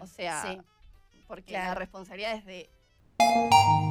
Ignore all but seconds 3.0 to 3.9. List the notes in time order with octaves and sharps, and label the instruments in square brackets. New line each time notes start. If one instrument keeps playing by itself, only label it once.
[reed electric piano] A#3 [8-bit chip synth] F5 G#5
[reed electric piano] A#3
[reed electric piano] G#2 [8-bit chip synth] G5 A#5
[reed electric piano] D#3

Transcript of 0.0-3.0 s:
O sea, Sí. porque Claro. la responsabilidad es de